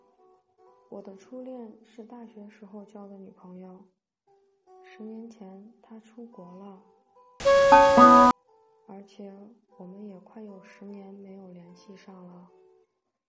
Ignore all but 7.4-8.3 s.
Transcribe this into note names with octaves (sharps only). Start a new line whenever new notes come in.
C#5
C#4 A5 D#6
B3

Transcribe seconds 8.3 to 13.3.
而且我们也快有十年没有联系上了。